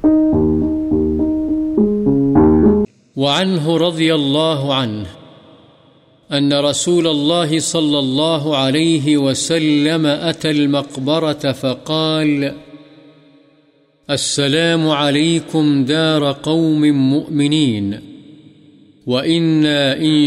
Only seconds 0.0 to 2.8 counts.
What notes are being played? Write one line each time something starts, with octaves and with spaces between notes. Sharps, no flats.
D#4
D#2
D#4
D#2
D#4
D#4
G#3
C#3
D#2
G#3